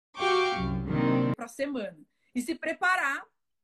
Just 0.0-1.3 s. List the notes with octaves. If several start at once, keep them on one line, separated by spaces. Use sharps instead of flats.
F#4 G4 F5 G5 C#6 D6
C2 F#2
C3 D#3 F#3 A#3 C4 D4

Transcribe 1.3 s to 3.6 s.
para a semana. E se preparar